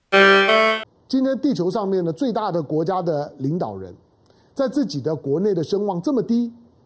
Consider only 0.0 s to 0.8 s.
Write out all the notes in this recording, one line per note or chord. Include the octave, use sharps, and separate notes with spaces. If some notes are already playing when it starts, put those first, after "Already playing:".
G3
A3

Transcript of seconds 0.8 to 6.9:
今天地球上面的最大的国家的领导人，在自己的国内的声望这么低。